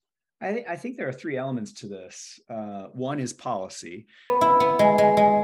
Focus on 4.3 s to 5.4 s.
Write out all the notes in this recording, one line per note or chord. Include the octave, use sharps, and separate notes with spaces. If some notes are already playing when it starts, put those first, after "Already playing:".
Already playing: B3
E4
B3
G#3
G#3
G#3